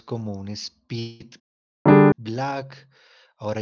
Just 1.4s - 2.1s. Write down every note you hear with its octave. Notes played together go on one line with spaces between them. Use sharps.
D3 G3 D4 G#4